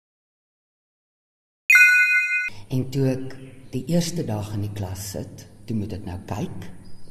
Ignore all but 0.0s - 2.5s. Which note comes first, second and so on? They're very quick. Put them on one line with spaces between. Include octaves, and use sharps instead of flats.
D#7 C7 F#6